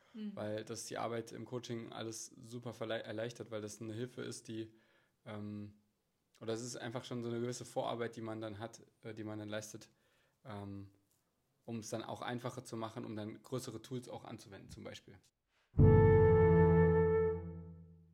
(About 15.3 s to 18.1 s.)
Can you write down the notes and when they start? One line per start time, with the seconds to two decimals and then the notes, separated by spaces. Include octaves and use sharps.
15.79 G1 F2 A#2 D3 E3 A4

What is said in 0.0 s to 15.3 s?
Mhm. Weil das die Arbeit im Coaching alles super erleichtert, weil das eine Hilfe ist, die, ähm, oder es ist einfach schon so eine gewisse Vorarbeit, die man dann hat, äh, die man dann leistet, ähm, um es dann auch einfacher zu machen, um dann größere Tools auch anzuwenden zum Beispiel.